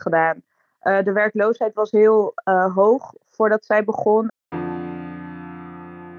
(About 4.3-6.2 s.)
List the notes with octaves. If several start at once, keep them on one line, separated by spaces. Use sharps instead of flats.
F2 D3 F3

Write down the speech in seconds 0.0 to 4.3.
gedaan. Uh, de werkloosheid was heel uh, hoog voordat zij begon.